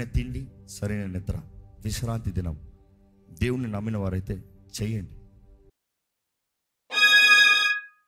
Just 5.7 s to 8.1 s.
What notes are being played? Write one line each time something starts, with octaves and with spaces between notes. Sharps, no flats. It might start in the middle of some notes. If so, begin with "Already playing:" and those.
D#6 G#6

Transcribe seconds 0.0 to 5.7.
తిండి సరైన నిద్ర. విశ్రాంతి దినం. దేవుణ్ణి నమ్మిన వారైతే చేయండి.